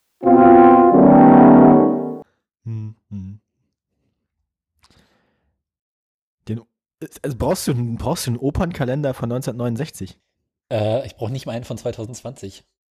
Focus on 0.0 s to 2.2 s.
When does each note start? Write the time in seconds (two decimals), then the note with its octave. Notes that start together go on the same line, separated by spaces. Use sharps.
0.24 B2 C4 F4
0.92 D#3 G3 A3 B3 C#4